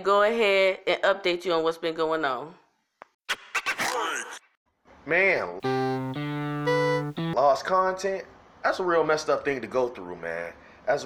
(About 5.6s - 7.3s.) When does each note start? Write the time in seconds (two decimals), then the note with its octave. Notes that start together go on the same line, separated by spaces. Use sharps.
5.64 C3 G4
6.16 D3
6.67 B4
7.18 E3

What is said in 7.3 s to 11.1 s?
lost content? That's a real messed up thing to go through, man. That's